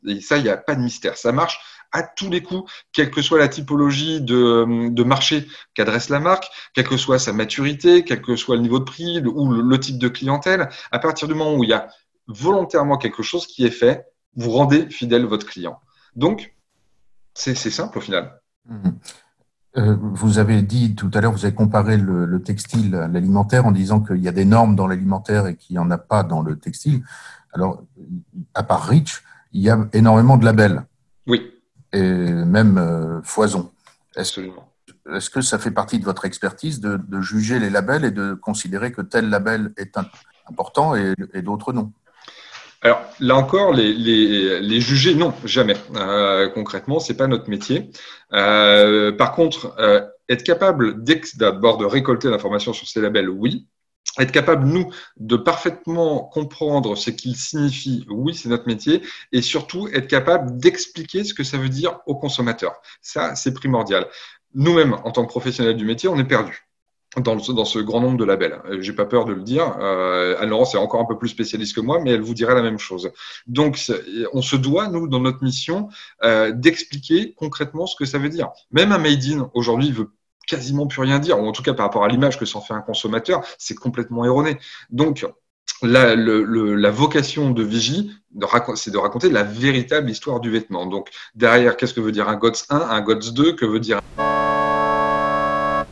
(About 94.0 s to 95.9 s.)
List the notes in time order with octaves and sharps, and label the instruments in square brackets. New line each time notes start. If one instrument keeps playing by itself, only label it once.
[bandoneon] D3 A3 C#5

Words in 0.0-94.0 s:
Et ça, il n'y a pas de mystère. Ça marche à tous les coups, quelle que soit la typologie de, marché qu'adresse la marque, quelle que soit sa maturité, quel que soit le niveau de prix ou le, type de clientèle. À partir du moment où il y a volontairement quelque chose qui est fait, vous rendez fidèle votre client. Donc, c'est simple au final. Mmh. Euh, vous avez dit tout à l'heure, vous avez comparé le, le textile à l'alimentaire en disant qu'il y a des normes dans l'alimentaire et qu'il n'y en a pas dans le textile. Alors, à part Rich, il y a énormément de labels. Oui et même euh, foison. Est-ce est que ça fait partie de votre expertise de, juger les labels et de considérer que tel label est important et, d'autres non? Alors là encore, les, juger, non, jamais. Euh, concrètement, c'est pas notre métier. Euh, par contre, être capable d'abord de récolter l'information sur ces labels, oui être capable, nous, de parfaitement comprendre ce qu'ils signifient, oui, c'est notre métier, et surtout être capable d'expliquer ce que ça veut dire aux consommateurs. Ça, c'est primordial. Nous-mêmes, en tant que professionnels du métier, on est perdus dans, dans ce grand nombre de labels. Euh, j'ai pas peur de le dire. Euh, Anne-Laurence est encore un peu plus spécialiste que moi, mais elle vous dira la même chose. Donc, on se doit, nous, dans notre mission, euh, d'expliquer concrètement ce que ça veut dire. Même un made in, aujourd'hui, veut quasiment plus rien dire, ou en tout cas par rapport à l'image que s'en fait un consommateur, c'est complètement erroné. Donc, la, vocation de Vigie, c'est de raconter la véritable histoire du vêtement. Donc, derrière, qu'est-ce que veut dire un GOTS 1, un GOTS 2, que veut dire